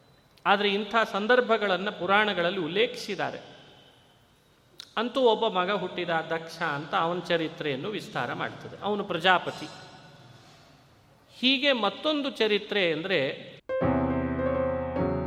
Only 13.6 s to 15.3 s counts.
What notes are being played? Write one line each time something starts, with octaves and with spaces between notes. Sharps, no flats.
C5
E2 C3 E3 C4 C#5
C5
C5
C#5
C5
E2 C#3 F#3 C#4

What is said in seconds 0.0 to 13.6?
ಆದರೆ ಇಂಥ ಸಂದರ್ಭಗಳನ್ನು ಪುರಾಣಗಳಲ್ಲಿ ಉಲ್ಲೇಖಿಸಿದ್ದಾರೆ. ಅಂತೂ ಒಬ್ಬ ಮಗ ಹುಟ್ಟಿದ ದಕ್ಷ ಅಂತ ಅವನ ಚರಿತ್ರೆಯನ್ನು ವಿಸ್ತಾರ ಮಾಡ್ತದೆ. ಅವನು ಪ್ರಜಾಪತಿ. ಹೀಗೆ ಮತ್ತೊಂದು ಚರಿತ್ರೆ ಅಂದರೆ